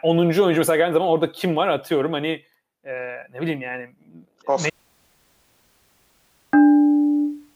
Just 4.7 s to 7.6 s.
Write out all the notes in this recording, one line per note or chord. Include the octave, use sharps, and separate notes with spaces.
D4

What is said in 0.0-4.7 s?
10. oyuncu mesela geldiği zaman orada kim var atıyorum hani e, ne bileyim yani Oscar